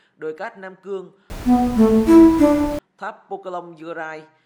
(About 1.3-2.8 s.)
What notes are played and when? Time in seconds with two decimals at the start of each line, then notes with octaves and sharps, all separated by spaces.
1.46 B3
1.76 A3
2.07 E4
2.39 D4